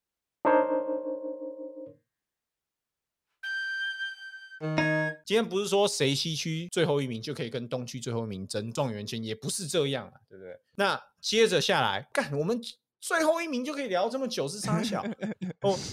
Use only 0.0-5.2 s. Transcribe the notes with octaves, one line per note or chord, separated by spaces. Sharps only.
D4 D#4 A#4 C5 C#5
G6
D#3
D#4 G#6